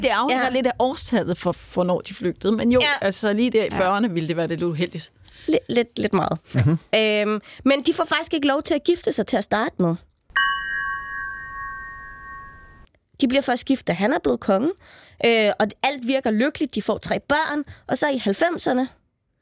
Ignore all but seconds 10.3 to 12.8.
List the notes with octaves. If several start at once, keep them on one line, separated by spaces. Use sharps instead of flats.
C#6 G6 G#6 A#6